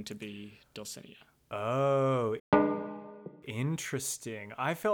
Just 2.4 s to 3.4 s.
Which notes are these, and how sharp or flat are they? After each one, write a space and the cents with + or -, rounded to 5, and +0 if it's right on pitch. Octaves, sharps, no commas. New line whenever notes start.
G#3 +0 D4 +30 B4 -30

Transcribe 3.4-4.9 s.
interesting. I felt